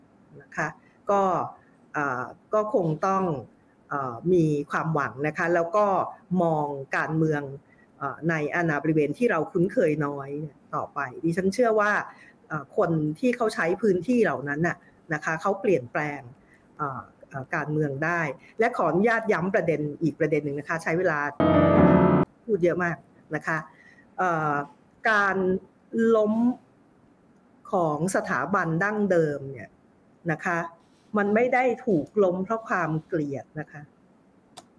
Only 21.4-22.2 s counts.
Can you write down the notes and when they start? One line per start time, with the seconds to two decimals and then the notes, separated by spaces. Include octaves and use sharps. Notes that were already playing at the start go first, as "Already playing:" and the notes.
Already playing: F#2 C#3 E3 A3 D#4 E4
21.54 D4
21.74 F2 D3 F#3 A3